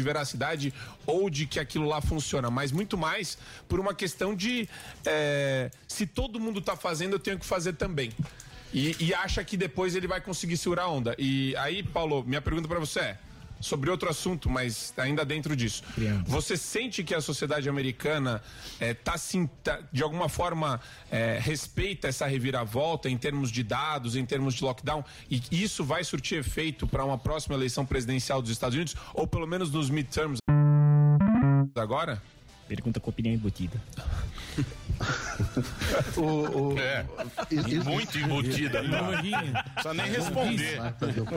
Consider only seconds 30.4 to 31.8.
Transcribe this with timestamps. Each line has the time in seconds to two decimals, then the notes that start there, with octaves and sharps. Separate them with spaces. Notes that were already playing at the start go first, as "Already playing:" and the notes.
30.49 D3 D4
31.20 G3
31.28 A3
31.35 B3
31.43 C#3 C#4